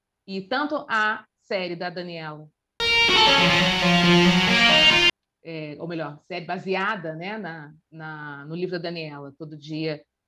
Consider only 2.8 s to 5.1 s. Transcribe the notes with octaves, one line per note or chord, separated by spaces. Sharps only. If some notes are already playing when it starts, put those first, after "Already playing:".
Already playing: A#4
F#4
A4
C#4
F3
F3
F#3
F3
F3
F#3
A#3
D#4
F4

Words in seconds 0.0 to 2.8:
e tanto a série da Daniela,